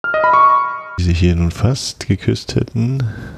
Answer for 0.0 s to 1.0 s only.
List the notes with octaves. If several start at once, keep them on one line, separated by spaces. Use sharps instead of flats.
F6
D#5
B5
C#6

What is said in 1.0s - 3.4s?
sich hier nun fast geküsst hätten.